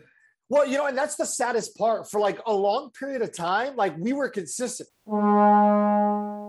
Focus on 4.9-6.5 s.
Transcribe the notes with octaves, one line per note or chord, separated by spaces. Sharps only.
G#3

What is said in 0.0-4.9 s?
Well, you know, and that's the saddest part. For like a long period of time, like we were consistent.